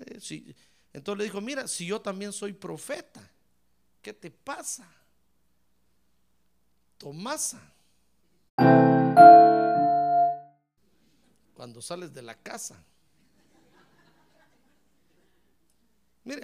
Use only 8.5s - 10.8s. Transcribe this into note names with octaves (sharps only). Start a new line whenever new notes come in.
C3 E3 A3 C4 G5
D3 A3 E4 F5
D3